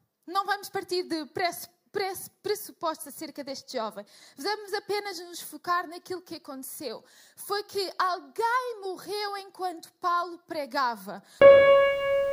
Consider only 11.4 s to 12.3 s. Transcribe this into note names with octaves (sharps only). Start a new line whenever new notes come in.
C#5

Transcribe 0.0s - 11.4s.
não vamos partir de pressupostos acerca deste jovem. Vamos apenas nos focar naquilo que aconteceu. Foi que alguém morreu enquanto Paulo pregava.